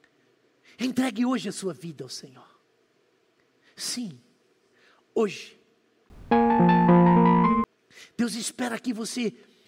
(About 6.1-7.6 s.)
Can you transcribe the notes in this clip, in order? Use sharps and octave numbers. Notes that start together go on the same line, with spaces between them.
A#3 G#5
A5
F3
A5
F3 B5
A#5
A#3
B5
A3 C6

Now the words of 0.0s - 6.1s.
Entregue hoje a sua vida ao Senhor. Sim, hoje.